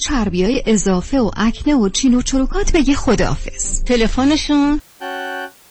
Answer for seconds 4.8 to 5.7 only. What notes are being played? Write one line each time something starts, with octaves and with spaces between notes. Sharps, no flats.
C#4 F#4 G5 A5 F#6 G6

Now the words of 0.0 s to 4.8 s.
چربی های اضافه و آکنه و چین و چروکات بگی خداحافظ. تلفنشون؟